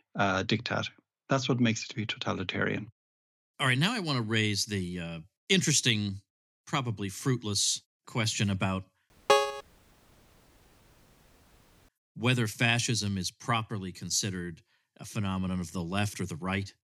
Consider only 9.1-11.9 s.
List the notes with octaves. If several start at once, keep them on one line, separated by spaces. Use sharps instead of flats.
G#4 C#5